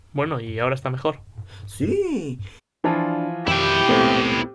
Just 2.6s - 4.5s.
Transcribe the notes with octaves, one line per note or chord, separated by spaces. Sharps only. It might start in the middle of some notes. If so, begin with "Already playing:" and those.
E3 F3 D4 F4
F2 D#3 E4 G4 G5
D#1 A#1 A2 B3 C4